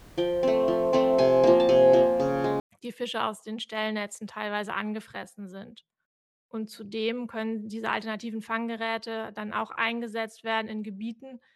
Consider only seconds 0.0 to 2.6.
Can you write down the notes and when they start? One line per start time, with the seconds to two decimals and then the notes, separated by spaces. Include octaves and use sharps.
0.18 F3 G5
0.43 A3 C4
0.68 F3
0.93 A3 C4
1.18 C3 G#5
1.44 F3 A#3
1.60 A5
1.69 C3 G#5
1.93 F3 A#3
2.20 C#3
2.44 G#3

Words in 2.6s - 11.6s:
die Fische aus den Stellnetzen teilweise angefressen sind. Und zudem können diese alternativen Fanggeräte dann auch eingesetzt werden in Gebieten,